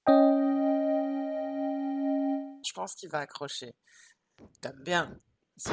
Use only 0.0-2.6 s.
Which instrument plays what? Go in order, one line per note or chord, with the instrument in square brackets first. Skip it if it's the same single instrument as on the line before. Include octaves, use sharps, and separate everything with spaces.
[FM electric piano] C#4 D#5 G5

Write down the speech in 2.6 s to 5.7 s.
je pense qu'il va accrocher. T'aimes bien. C'est